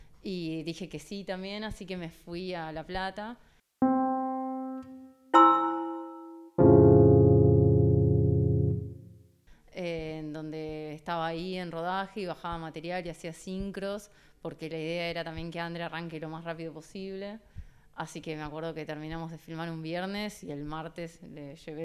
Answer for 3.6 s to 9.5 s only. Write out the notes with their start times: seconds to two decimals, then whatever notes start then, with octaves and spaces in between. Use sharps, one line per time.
3.82 C4
5.34 E4 C5 G#5 A#5 C6 E6
6.58 F2 A2 C#3 F3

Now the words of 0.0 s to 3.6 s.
y dije que sí también, así que me fui a La Plata,